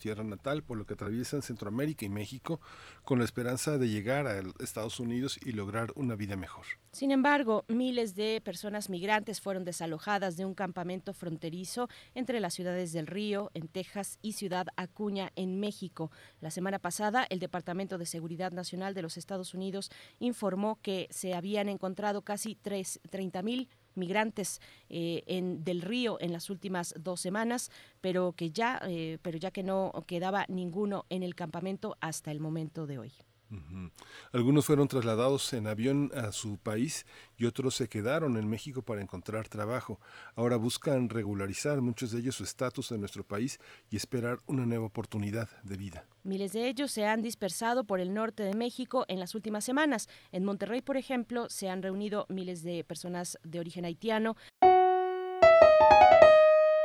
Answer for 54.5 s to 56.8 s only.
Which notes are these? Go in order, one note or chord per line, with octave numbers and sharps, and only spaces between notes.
F#4 F#5
E5
D#5
A5
G#5
F#5
E5
D#5